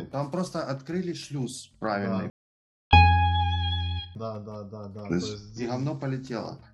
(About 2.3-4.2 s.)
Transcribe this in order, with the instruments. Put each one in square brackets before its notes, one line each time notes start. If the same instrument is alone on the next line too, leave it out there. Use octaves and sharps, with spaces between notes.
[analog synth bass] F2 [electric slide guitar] G#5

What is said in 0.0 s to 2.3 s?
Ну, там просто открыли шлюз правильный.